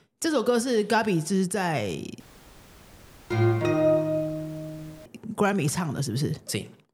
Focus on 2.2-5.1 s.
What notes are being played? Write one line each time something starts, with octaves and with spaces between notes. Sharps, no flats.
A2 F4
D#3 D#5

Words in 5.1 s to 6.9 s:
Grammy 唱的，是不是？Sí,